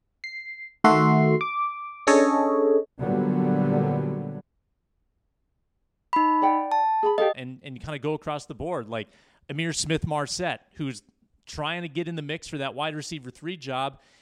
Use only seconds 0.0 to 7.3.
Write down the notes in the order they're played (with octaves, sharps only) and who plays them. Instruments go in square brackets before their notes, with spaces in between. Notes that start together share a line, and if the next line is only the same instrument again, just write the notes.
[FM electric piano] C7
D#3 A3 F#4 E5 C6 C7
D6
C#4 D4 G#4 A4 C#5 D#5
[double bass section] A#2 D3 F#3 G3 B3
[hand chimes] D#4 B5
[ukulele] D5 F#5 G5
[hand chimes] A5
[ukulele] G#4 A#5 B5
[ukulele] G4 A4 F5 [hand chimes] D#5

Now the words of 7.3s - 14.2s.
And, and you kind of go across the board. Like Ihmir Smith-Marsette, who's trying to get in the mix for that wide receiver three job,